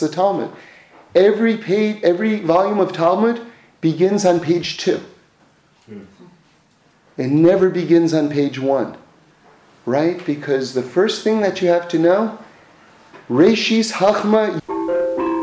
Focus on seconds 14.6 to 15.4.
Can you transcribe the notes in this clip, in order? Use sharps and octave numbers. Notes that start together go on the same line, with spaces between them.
E4 G4 A5
F#4 C5
C#4 E4 F4 G4 A#5 C6